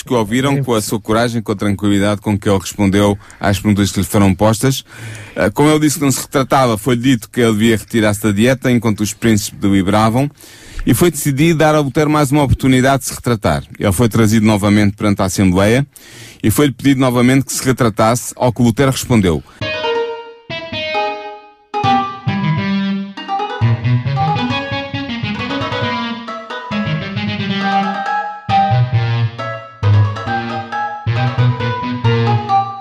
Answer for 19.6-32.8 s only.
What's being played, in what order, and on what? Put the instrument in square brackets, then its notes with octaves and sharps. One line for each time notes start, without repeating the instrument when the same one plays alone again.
[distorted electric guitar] D#4 [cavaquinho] C#5
[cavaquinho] B4
A#4
A#4
[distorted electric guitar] E4
D#4
[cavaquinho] G#4
G#4
[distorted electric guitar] B3 [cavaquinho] G4
[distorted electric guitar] G3 [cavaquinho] E4
[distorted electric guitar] D#3
G3
[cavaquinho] D#4
G4
G#4
B4
[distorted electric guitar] A#2 [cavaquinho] D#4
[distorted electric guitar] B2
C#3
[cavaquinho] G4
[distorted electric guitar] D#3
[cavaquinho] G#4
[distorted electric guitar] B3
[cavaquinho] B4
[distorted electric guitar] C#4 [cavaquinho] C#5
[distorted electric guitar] C#4
C#4
A#3
G#3
[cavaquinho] B4
[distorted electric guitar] B3 [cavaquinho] C#5
[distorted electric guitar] C#4 [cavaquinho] B4 D#5
[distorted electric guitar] D#4 [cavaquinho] C#5 E5
[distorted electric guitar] C#4 [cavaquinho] B4 D#5
[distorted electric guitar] A#3
[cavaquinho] C#5 E5
B4 D#5
[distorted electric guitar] G#3 [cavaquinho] C#5 E5
[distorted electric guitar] D#3
G3
G#3
G#3
G3
G3
[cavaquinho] D#5 G5
D#5 G5
E5 G#5
D#5 G5
E5 G#5
[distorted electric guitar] G3 [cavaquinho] D#5 G5
[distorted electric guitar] B2
A#2
[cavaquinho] C#5 E5
[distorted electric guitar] G#2 [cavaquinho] B4 D#5
[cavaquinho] C#5
C#5
C#5 E5
[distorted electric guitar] A#2 [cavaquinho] D#5 G5
[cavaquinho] D#5 G5
E5 G#5
[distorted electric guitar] A#2
[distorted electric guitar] B2 [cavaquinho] D#5 G5
[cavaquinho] C#5 E5
[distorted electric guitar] B2 [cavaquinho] B4 D#5
[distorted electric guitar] A#2 [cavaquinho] B4
[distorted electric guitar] B2
[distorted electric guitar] A#2 [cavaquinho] A#4
[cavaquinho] G#4
G4